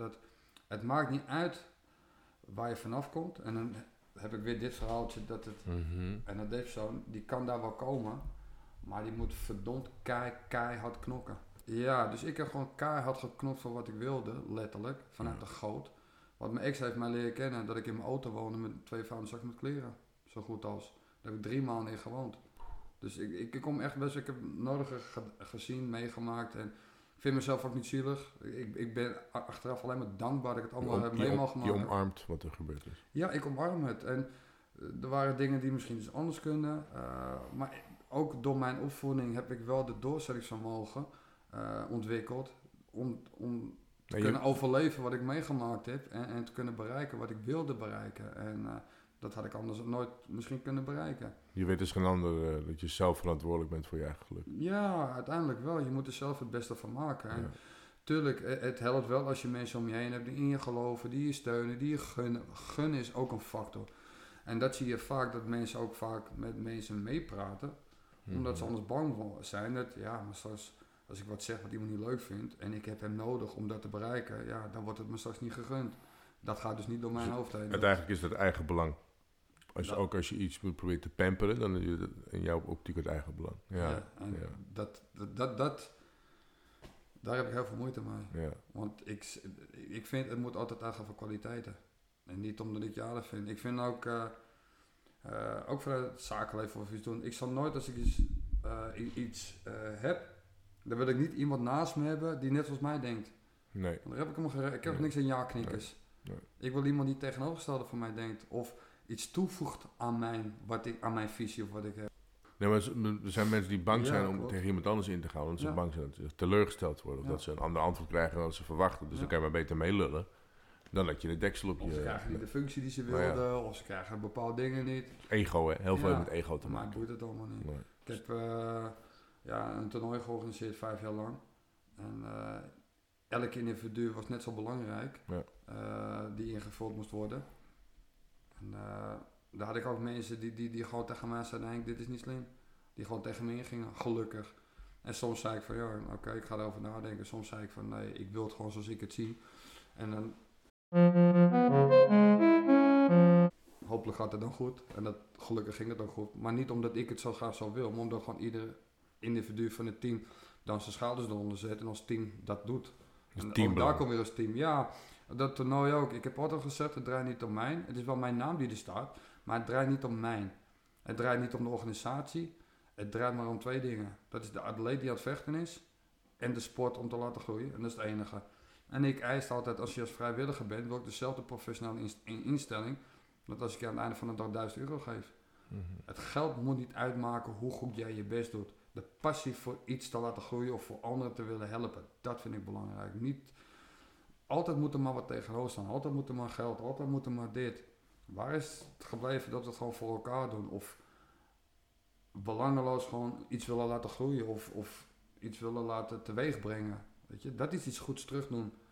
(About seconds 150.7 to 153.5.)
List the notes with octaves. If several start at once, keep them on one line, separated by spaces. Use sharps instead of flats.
F3
F3
F3
B3
C#3
C5
G#3
E4
C#4
F3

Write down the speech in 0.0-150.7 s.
Dat het maakt niet uit waar je vanaf komt. En dan heb ik weer dit verhaaltje dat het Mhm. en dat deze zoon, die kan daar wel komen, maar die moet verdomd kei, keihard knokken. Ja, dus ik heb gewoon keihard geknokt voor wat ik wilde, letterlijk, vanuit de goot. Want mijn ex heeft mij leren kennen dat ik in mijn auto woonde met twee zak met kleren. Zo goed als. Daar heb ik drie maanden in gewoond. Dus ik, ik, ik kom echt best, ik heb het nodige ge- gezien, meegemaakt en ik vind mezelf ook niet zielig. Ik, ik ben achteraf alleen maar dankbaar dat ik het allemaal heb je, mee om- mogen je omarmt wat er gebeurd is. Ja, ik omarm het. En eh, er waren dingen die misschien iets anders kunnen. eh, maar ook door mijn opvoeding heb ik wel de doorzettingsvermogen eh, ontwikkeld. Om, om te je- kunnen overleven wat ik meegemaakt heb. En, en te kunnen bereiken wat ik wilde bereiken. En eh, dat had ik anders nooit misschien kunnen bereiken. Je weet dus geen ander eh, dat je zelf verantwoordelijk bent voor je eigen geluk. Ja, uiteindelijk wel. Je moet er zelf het beste van maken. En. Tuurlijk, het helpt wel als je mensen om je heen hebt die in je geloven, die je steunen, die je gunnen. Gunnen is ook een factor. En dat zie je vaak, dat mensen ook vaak met mensen meepraten. Omdat ze Mhm. anders bang voor zijn. Dat, ja, maar straks, als ik wat zeg wat iemand niet leuk vindt en ik heb hem nodig om dat te bereiken, ja, dan wordt het me straks niet gegund. Dat gaat dus niet door mijn Dus hoofd heen. Uiteindelijk is dat eigen belang. Als. Ook als je iets proberen te pamperen, dan is het in jouw optiek het eigen belang. Ja, Ja, en ja. Dat, dat, dat, dat, daar heb ik heel veel moeite mee. ja. Want ik, ik vind, het moet altijd uitgaan van kwaliteiten. En niet omdat ik je aardig vind. Ik vind ook, eh, eh, ook vanuit het zakenleven of iets doen. Ik zal nooit als ik iets, eh, iets eh, heb, dan wil ik niet iemand naast me hebben die net zoals mij denkt. Nee. Want daar heb ik helemaal Ik heb Nee. niks aan ja-knikkers. Nee. Ik wil iemand die tegenovergestelde van mij denkt. Of iets toevoegt aan mijn, wat ik, aan mijn visie of wat ik heb. nee, maar er zijn mensen die bang Ja, zijn om tegen iemand anders in te gaan. Omdat ze Ja. bang zijn dat ze teleurgesteld worden. Of Ja. dat ze een ander antwoord krijgen dan ze verwachten. Dus dan kan je maar beter meelullen. Dan dat je de deksel op Of ze je... krijgen niet de functie die ze ja. wilden. Of ze krijgen bepaalde dingen niet. Ego, hè. Heel veel Ja. met ego te Maar maken. boeit het allemaal niet. Nee. Ik heb eh, ja, een toernooi georganiseerd vijf jaar lang. En eh, elk individu was net zo belangrijk Ja. eh, die ingevuld moest worden. En daar had ik ook mensen die, die, die gewoon tegen mij zeiden, Henk, dit is niet slim. Die gewoon tegen me ingingen, gelukkig. En soms zei ik van, ja, oké, ik ga erover nadenken. Soms zei ik van, nee, ik wil het gewoon zoals ik het zie. En dan,